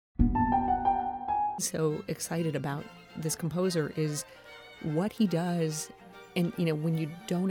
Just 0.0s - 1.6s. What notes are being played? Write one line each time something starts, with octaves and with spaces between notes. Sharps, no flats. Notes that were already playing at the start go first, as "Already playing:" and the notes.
B3
A5
G5
F#5
G5
G#5